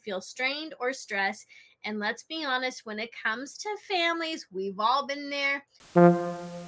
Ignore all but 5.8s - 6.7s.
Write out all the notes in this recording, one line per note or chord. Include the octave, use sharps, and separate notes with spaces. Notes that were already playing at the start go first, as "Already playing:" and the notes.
F3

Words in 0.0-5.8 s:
feel strained or stressed, and let's be honest, when it comes to families, we've all been there.